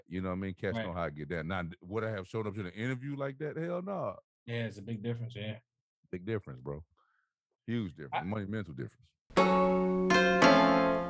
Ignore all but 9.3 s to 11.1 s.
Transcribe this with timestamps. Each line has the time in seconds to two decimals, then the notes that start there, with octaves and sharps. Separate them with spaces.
9.37 F#3 C#4 A4
10.10 F4 C5
10.42 F3 A3 C4 C#4 F5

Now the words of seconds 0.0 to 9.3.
You know what I mean? Cats know Right. how to get that. Now, would I have showed up to the interview like that? Hell no. Yeah, it's a big difference. Yeah. Big difference, bro. Huge difference. Money mental difference.